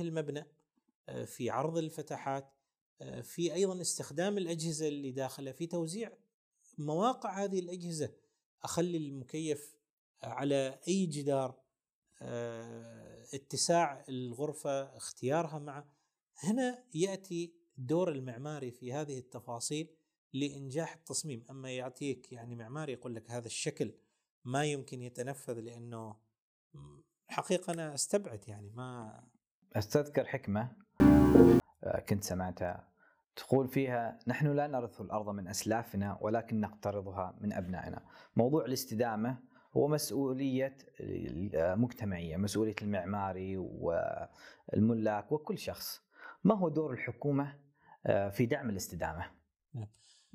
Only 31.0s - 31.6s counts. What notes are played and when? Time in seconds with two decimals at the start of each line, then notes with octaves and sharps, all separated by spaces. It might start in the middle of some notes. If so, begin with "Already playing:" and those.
Already playing: D2 C3 G3 D4
31.35 C3 F3 A#3 F4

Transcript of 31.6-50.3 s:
آه، كنت سمعتها. تقول فيها نحن لا نرث الأرض من أسلافنا ولكن نقترضها من أبنائنا. موضوع الاستدامة هو مسؤولية آه، مجتمعيه مسؤولية المعماري والملاك وكل شخص. ما هو دور الحكومة آه، في دعم الاستدامة؟ نعم.